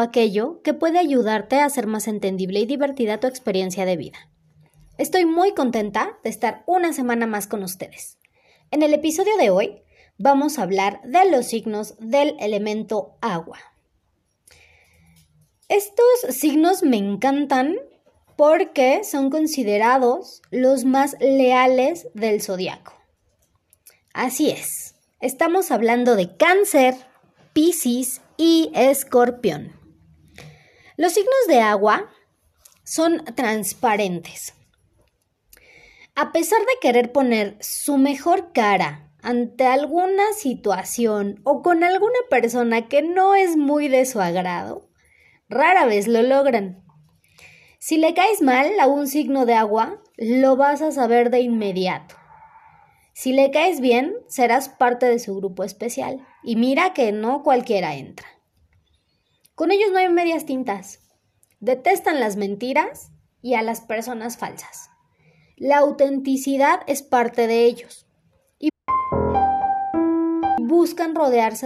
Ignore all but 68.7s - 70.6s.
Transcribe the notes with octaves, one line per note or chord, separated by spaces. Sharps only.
C6
E1
G5
G5
E4
G5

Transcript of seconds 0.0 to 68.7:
aquello que puede ayudarte a hacer más entendible y divertida tu experiencia de vida. Estoy muy contenta de estar una semana más con ustedes. En el episodio de hoy vamos a hablar de los signos del elemento agua. Estos signos me encantan porque son considerados los más leales del zodiaco. Así es, estamos hablando de cáncer, piscis y escorpión. Los signos de agua son transparentes. A pesar de querer poner su mejor cara ante alguna situación o con alguna persona que no es muy de su agrado, Rara vez lo logran. Si le caes mal a un signo de agua, lo vas a saber de inmediato. Si le caes bien, serás parte de su grupo especial. Y mira que no cualquiera entra. Con ellos no hay medias tintas. Detestan las mentiras y a las personas falsas. La autenticidad es parte de ellos y